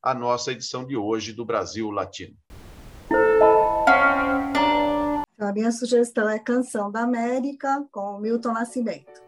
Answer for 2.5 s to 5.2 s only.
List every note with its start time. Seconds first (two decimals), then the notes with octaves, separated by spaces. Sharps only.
3.11 E4 A4 C5
3.41 D#5 A5 B5
3.87 C4 C#4 F5 F#5
4.55 G2 D4 C#5 A#5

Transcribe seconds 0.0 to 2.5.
a nossa edição de hoje do Brasil Latino.